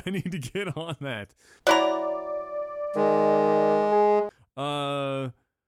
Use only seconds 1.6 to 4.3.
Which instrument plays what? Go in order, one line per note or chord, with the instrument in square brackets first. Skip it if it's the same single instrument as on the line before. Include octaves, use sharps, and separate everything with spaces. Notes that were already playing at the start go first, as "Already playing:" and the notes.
[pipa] F#3 E4 A#5 [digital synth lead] D5
[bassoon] D#3 [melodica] G#3
[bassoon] G#4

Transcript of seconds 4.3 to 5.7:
Uh,